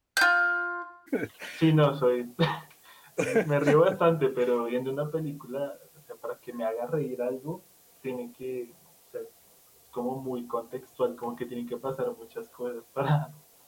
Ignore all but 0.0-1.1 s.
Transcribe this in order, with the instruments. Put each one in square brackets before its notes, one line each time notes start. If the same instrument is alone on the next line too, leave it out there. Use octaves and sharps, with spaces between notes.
[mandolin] F4 G6